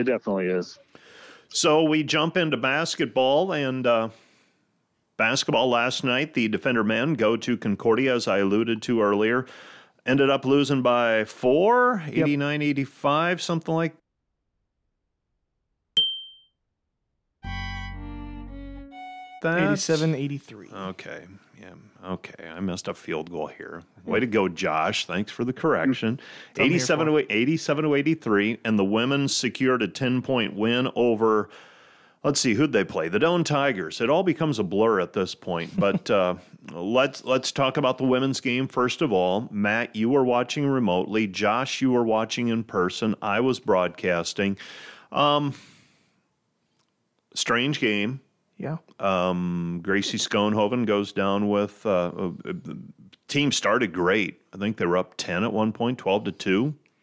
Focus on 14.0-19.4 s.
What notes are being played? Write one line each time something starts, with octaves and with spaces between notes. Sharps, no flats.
G7
F#1 G5 B5 C#6
A#3 D4
C#4
F#5